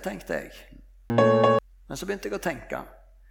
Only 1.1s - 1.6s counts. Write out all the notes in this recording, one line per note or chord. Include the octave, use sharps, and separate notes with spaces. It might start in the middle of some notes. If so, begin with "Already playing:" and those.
Already playing: A#2
A3 C#5
C#5